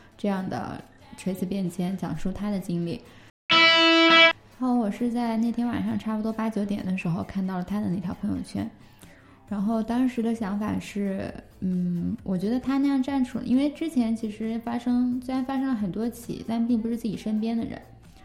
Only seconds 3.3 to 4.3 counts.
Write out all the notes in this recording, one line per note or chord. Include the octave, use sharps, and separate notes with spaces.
E4
E4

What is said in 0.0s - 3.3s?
这样的锤子便签，讲述她的经历。